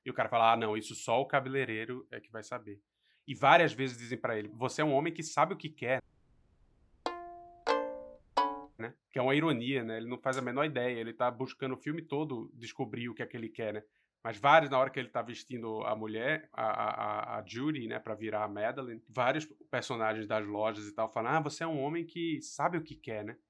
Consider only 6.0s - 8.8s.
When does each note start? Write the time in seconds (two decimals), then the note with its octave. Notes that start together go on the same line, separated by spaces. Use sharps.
7.06 F4
7.67 A#3 D4 C5
8.37 D3 C#4 B5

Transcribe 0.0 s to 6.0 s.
E o cara fala: Ah, não, isso só o cabeleireiro é que vai saber. E várias vezes dizem para ele: você é um homem que sabe o que quer,